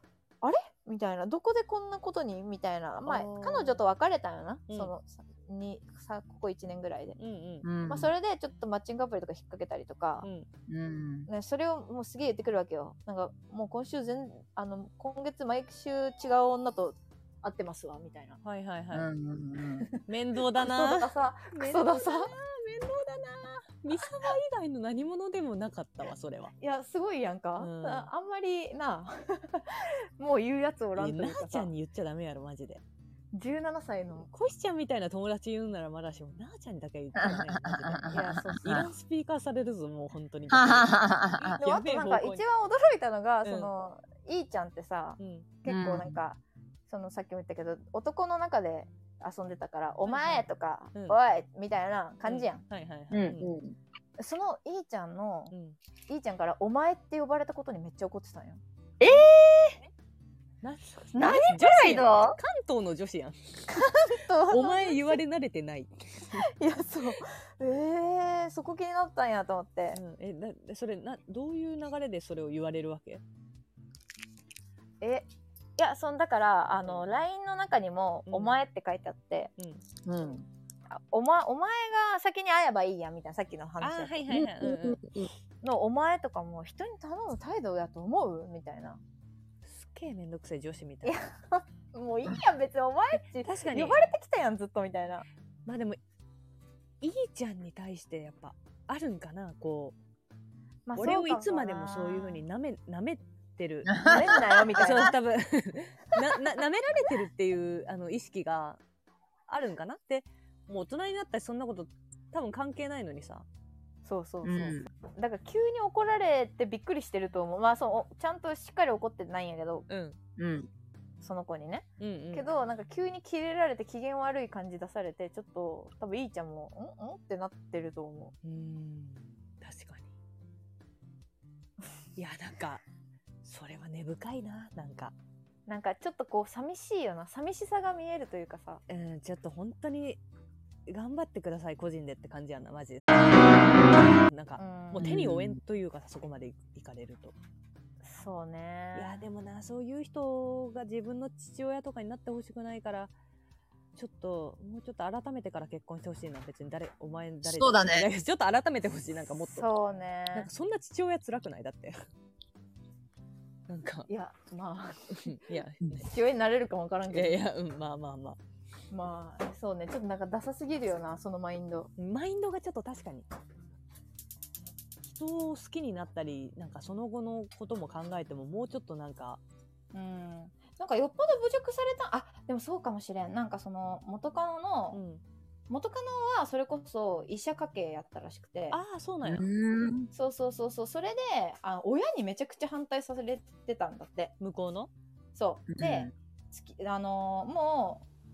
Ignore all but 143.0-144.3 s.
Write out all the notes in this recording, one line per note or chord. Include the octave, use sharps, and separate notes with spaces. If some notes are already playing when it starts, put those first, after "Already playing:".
C2 D#4
C3 F#3 B3
C2
C3 F#3 B3
D#4
G2 E4